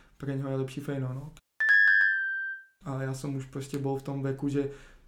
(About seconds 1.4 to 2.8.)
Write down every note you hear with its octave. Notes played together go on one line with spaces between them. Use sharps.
A6
G#6
A6
G6
G6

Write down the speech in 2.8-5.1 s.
Ale ja som už proste bol v tom veku, že